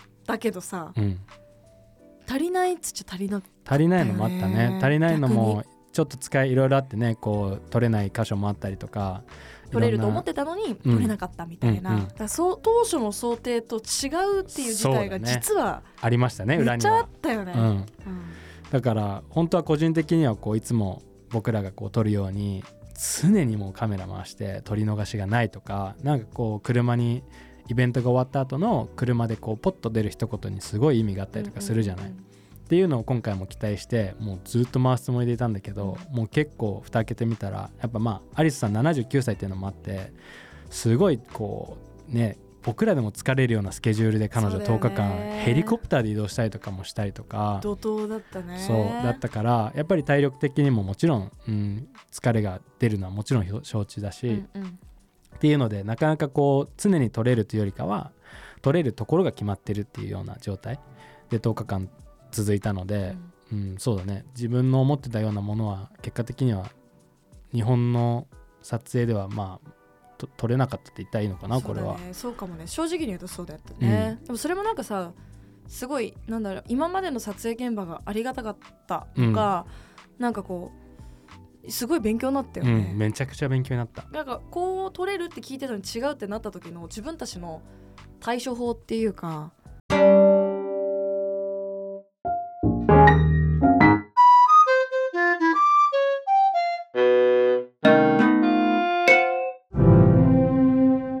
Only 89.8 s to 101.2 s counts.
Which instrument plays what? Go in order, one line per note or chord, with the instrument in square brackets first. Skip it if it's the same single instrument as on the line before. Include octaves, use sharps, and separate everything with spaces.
[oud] G3 C#4 D4
[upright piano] F5
A#1
[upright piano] D#1 D6 [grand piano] G#3 C#4
[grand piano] A#6
[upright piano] F#2 C4 F5
[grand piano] G#2 B6
[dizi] B5
D#6
C5
C5
F4
E4
D6
C#5
G5
F5
[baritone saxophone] B2
[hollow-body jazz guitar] C2 A3 C#4 [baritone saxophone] D#3 [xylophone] D#5
[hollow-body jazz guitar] A3 B3 D#4
[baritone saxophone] F4
[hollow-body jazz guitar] C5 F#5 [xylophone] C#7
[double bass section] G1 A2 C3 E3 F3 G3
C4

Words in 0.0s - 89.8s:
だけどさ、うん、うん足りないっつっちゃ足りな足りないのもあったね。足りないのもちょっと使いいろいろあってねこう取れない箇所もあったりとか取れると思っいてたのに取れなかったみたいな、うんうん。だからそう当初の想定と違うっていう事態が実はろんなありましたねめっちゃあ裏にはったよね。うん。うん。だから本当は個人的にはこういつも僕らがこう撮るように常にもうカメラ回して撮り逃しがないとかなんかこう車にイベントが終わった後の車でこうポッと出る一言にすごい意味があったりとかするじゃない。っ ていうのを今回も期待してもうずっと回すつもりでいたんだけど、もう結構蓋開けてみたらやっぱまあアリスさん79歳っていうのもあって すごいこうね僕らでも疲れるようなスケジュールで彼女10そうだよね。日間ヘリコプターで移動したりとかもしたりとか怒涛だったね。そうだったからやっぱり体力的にももちろん、うん、疲れが出るのはもちろん承知だし、うんうん。っていうのでなかなかこう常に取れるというよりかは取れるところが決まってるっていうような状態。で10日間 続いたので、うんそうだね。自分の思ってたようなものは結果的には日本の撮影ではまあと撮れなかったって言ったらいいのかなこれは。そうかもね。正直に言うとそうだったね、でもそれもなんかさすごいなんだろう今までの撮影現場がありがたかったとか、なんかこうすごい勉強になったよね、うん、めちゃくちゃ勉強になった。なんかこう取れるって聞いてたのに違うってなった時の自分たちの対処法っていうか